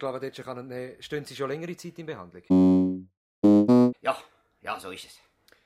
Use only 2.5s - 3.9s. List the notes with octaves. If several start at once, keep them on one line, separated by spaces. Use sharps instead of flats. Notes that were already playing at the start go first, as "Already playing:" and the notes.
Already playing: F#2
G#2
B2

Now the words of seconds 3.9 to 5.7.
Ja, ja, so ist es.